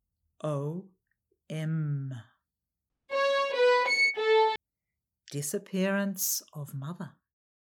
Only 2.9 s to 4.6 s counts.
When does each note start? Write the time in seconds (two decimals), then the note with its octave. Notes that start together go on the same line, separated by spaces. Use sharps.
3.13 C#5
3.56 B4
3.88 C#7
4.19 A4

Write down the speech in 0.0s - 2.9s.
O M.